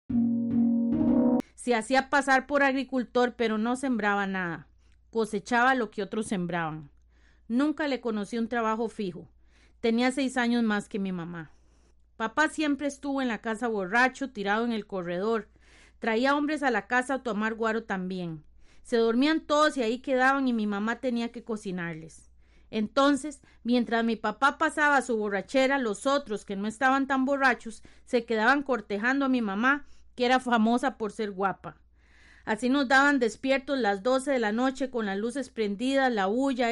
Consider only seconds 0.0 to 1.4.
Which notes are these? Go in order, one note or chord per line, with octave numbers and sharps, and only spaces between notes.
A#3 C#4
A#3 C#4
D#4
C#4
B3 D#4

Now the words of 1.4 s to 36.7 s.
Se hacía pasar por agricultor, pero no sembraba nada. Cosechaba lo que otros sembraban. Nunca le conocí un trabajo fijo. Tenía seis años más que mi mamá. Papá siempre estuvo en la casa borracho, tirado en el corredor. Traía hombres a la casa a tomar guaro también. Se dormían todos y ahí quedaban y mi mamá tenía que cocinarles. Entonces, mientras mi papá pasaba su borrachera, los otros, que no estaban tan borrachos, se quedaban cortejando a mi mamá, que era famosa por ser guapa. Así nos daban despiertos las doce de la noche con las luces prendidas, la bulla,